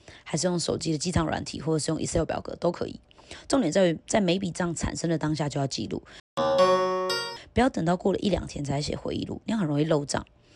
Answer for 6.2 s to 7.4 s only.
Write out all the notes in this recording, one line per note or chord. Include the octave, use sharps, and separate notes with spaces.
D#2
F#3
A#4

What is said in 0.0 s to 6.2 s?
还是用手机的记账软体，或者是用 Excel 表格都可以。重点在于在每笔账产生的当下就要记录，